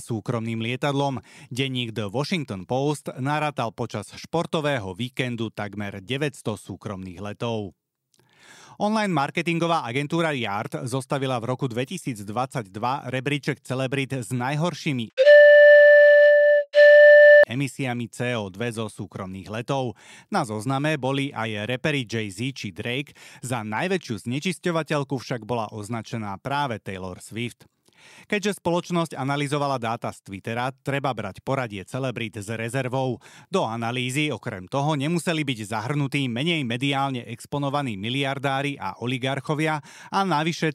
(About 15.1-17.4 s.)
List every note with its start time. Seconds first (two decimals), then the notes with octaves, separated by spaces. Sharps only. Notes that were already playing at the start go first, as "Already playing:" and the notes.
15.18 C5
15.25 D5
16.75 D5